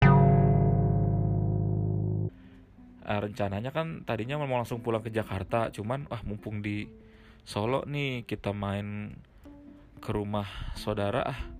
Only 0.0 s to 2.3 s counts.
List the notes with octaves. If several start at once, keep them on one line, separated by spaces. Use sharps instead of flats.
G#1 C#3 F#3